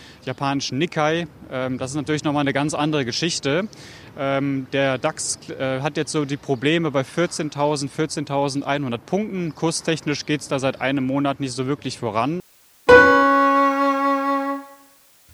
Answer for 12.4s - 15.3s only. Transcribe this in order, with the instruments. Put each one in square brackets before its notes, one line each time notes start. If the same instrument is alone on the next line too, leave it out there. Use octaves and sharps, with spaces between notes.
[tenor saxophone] C#4 [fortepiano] B4